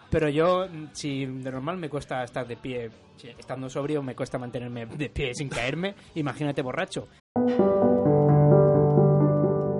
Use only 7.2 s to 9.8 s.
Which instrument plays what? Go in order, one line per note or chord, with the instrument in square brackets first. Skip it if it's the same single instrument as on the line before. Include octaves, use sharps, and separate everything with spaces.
[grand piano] B3
G3
B3
D3
D3
G3
D3
G3
D4
G3